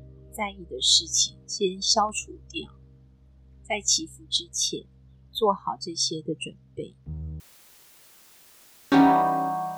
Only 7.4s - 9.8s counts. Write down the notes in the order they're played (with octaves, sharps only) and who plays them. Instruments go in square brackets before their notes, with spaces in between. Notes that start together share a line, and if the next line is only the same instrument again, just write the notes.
[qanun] E3 G3 D#4 [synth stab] C#4 G4 [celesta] F#5 C#6 G6